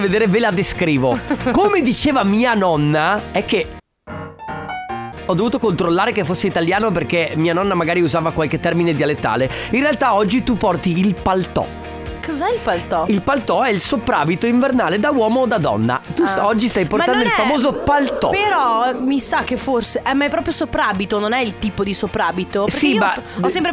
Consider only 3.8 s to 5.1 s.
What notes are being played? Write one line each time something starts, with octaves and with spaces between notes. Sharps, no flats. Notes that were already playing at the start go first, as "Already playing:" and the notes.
F#1 F#2 D#3
A5
G1 F#2 D#3 G5
F#5
A#2 G5